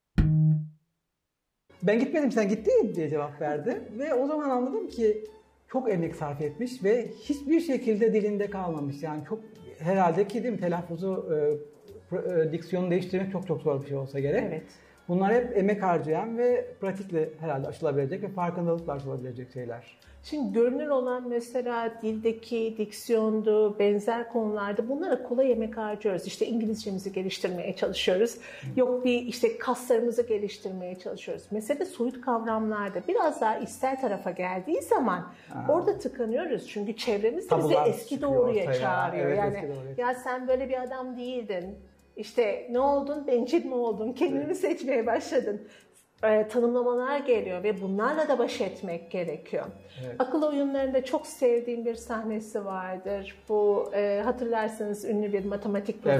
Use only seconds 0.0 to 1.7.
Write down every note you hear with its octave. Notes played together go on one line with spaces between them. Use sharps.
D#3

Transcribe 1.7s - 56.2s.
Ben gitmedim sen gittin diye cevap verdi. Ve o zaman anladım ki çok emek sarf etmiş ve hiçbir şekilde dilinde kalmamış. Yani çok herhalde ki değil mi telaffuzu, e, e, diksiyonu değiştirmek çok çok zor bir şey olsa gerek. Evet. Bunlar hep emek harcayan ve pratikle herhalde aşılabilecek ve farkındalıkla aşılabilecek şeyler. Şimdi görünür olan mesela dildeki diksiyondu, benzer konularda bunlara kolay emek harcıyoruz. İşte İngilizcemizi geliştirmeye çalışıyoruz. Yok bir işte kaslarımızı geliştirmeye çalışıyoruz. Mesele soyut kavramlarda biraz daha ister tarafa geldiği zaman orada tıkanıyoruz. Çünkü çevremiz de bizi eski doğruya çağırıyor. Evet, yani doğruya. ya sen böyle bir adam değildin. İşte ne oldun? Bencil mi oldun? Kendini seçmeye başladın. Ee, tanımlamalar geliyor ve bunlarla da baş etmek gerekiyor. Evet. Akıl oyunlarında çok sevdiğim bir sahnesi vardır. Bu e, hatırlarsanız ünlü bir matematik Evet.